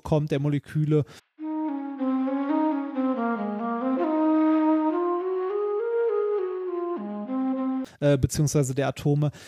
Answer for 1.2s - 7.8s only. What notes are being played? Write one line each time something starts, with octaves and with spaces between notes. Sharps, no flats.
D#4
C#4
C4
C#4
D#4
C#4
C4
A#3
G#3
A#3
C4
F4
D#4
F4
F#4
G#4
A#4
G#4
F#4
F4
G#3
C4
C4